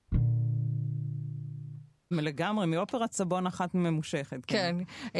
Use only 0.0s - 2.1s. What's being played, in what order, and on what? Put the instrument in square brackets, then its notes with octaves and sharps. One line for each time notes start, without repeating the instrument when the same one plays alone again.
[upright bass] A#2 D3